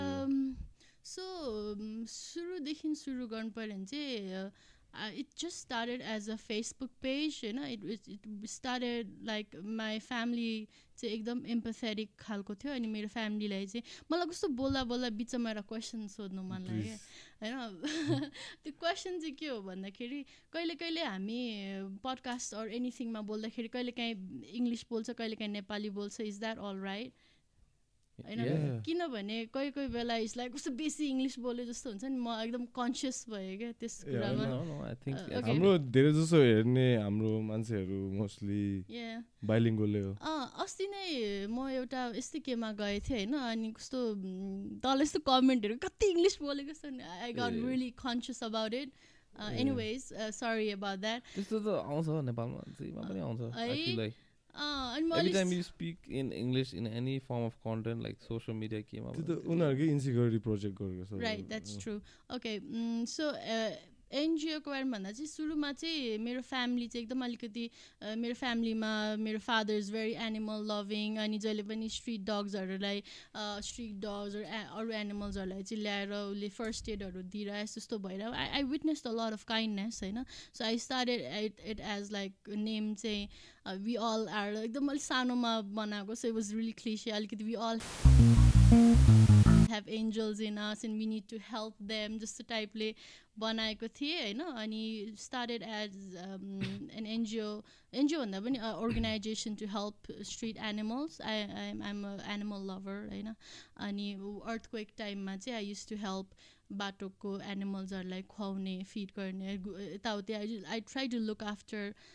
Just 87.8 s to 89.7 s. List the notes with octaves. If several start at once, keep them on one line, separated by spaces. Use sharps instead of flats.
C2
A#2
A#1
A#1
A#3
C2
A2
G#2
A1